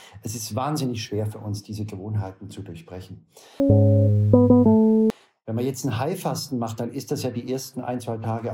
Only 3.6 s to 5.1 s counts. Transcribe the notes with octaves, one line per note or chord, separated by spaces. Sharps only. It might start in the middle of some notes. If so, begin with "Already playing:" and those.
Already playing: C#4
G#2
B3
B3
A3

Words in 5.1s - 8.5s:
Wenn man jetzt ein Heilfasten macht, dann ist das ja die ersten ein, zwei Tage